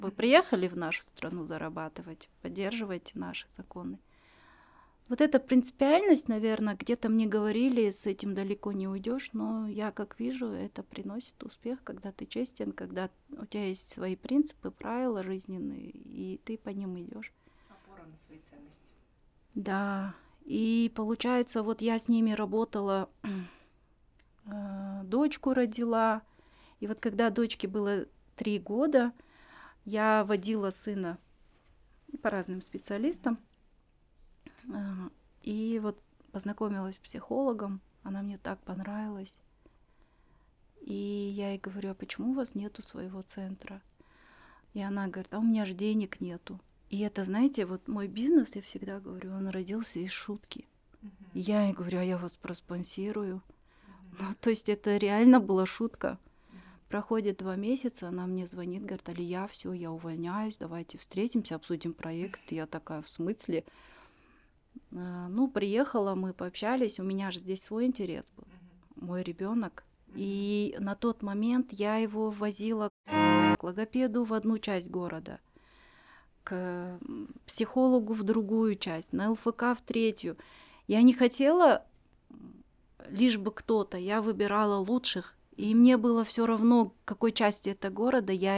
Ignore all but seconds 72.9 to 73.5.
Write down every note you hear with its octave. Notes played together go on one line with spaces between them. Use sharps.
G#2 F3 D#4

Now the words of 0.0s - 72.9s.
Вы приехали в нашу страну зарабатывать, поддерживайте наши законы. Вот эта принципиальность, наверное, где-то мне говорили, с этим далеко не уйдешь, но я как вижу, это приносит успех, когда ты честен, когда у тебя есть свои принципы, правила жизненные, и ты по ним идешь. Опора на свои ценности. Да, и получается, вот я с ними работала, э, дочку родила, и вот когда дочке было три года, я водила сына по разным специалистам, и вот познакомилась с психологом, она мне так понравилась. И я ей говорю, а почему у вас нету своего центра? И она говорит, а у меня же денег нету. И это, знаете, вот мой бизнес, я всегда говорю, он родился из шутки. Uh-huh. Я ей говорю, а я вас проспонсирую. Uh-huh. Ну, то есть это реально была шутка. Проходит два месяца, она мне звонит, говорит, Алия, все, я увольняюсь, давайте встретимся, обсудим проект. Я такая, в смысле? А, ну, приехала, мы пообщались, у меня же здесь свой интерес был, мой ребенок. И на тот момент я его возила